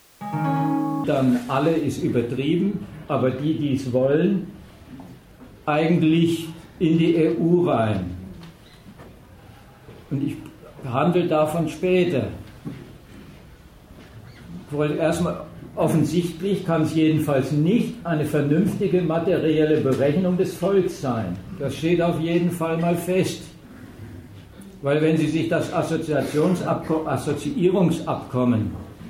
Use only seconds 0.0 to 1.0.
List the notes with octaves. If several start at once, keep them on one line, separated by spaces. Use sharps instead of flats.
G#3
D#3
C#4
C#4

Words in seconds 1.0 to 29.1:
dann alle, ist übertrieben, aber die, die es wollen, eigentlich in die EU rein? Und ich handle davon später. Erstmal offensichtlich kann es jedenfalls nicht eine vernünftige materielle Berechnung des Volks sein. Das steht auf jeden Fall mal fest. Weil wenn Sie sich das Assoziierungsabkommen